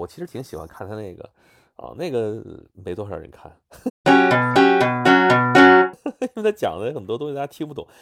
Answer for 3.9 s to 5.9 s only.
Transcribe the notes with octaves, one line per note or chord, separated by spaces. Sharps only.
F#3 C#4 G4
B2
F#3 C#4 G4
B2
F#3 C#4 F#4
B2
F#3 C#4 F#4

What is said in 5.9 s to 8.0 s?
因为他讲的很多东西大家听不懂，